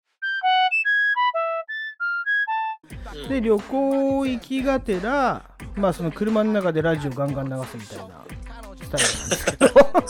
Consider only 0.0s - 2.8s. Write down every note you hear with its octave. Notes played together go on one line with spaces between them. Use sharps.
G6
F#5
E7
G#6
B5
E5
A6
F6
G#6
A5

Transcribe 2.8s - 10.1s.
い、で旅行行きがてらまあその車の中でラジオガンガン流すみたいなスタイルなんですけど。